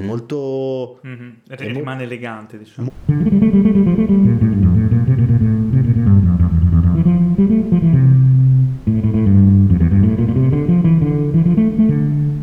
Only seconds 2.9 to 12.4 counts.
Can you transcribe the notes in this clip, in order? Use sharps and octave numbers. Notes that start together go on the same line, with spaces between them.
D3
F3
A3
G3
A3
G3
A3
G3
F3
A3
G3
A#2
A2
G2
F2
A2
A#2
C3
A#2
A#2
A2
C3
A#2
A#2
G2
F2
F2
E2
F2
E2
F2
E3
F3
G3
A3
F3
E3
C3
A2
A2
A2
G2
F2
E2
G2
A2
A#2
A#2
C3
D3
F3
E3
D3
E3
F3
A3
A3
D3